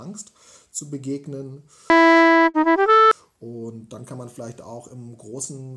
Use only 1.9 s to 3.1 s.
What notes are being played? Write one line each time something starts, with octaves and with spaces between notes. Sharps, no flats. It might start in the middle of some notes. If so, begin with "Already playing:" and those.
Already playing: E4
D#4
E4
G4
A4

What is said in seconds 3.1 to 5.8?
Und dann kann man vielleicht auch im Großen